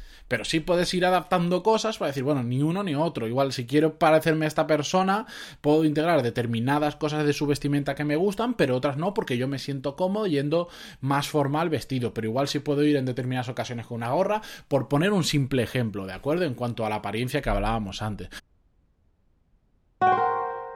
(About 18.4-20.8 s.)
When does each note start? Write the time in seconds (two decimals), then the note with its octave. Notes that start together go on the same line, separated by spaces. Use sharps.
20.01 F#4
20.07 G5
20.12 C5
20.17 A#4